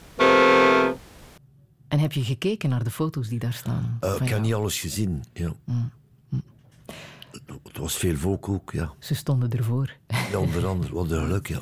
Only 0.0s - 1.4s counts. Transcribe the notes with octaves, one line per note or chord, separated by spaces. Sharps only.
C3 F3 A3 B3 A#4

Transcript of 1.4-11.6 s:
En heb je gekeken naar de foto's die daar staan? Uh, ik heb niet alles gezien, ja. Mm. Mm. Het was veel volk ook, ja. Ze stonden ervoor. Ja, onder andere, wat een geluk, ja.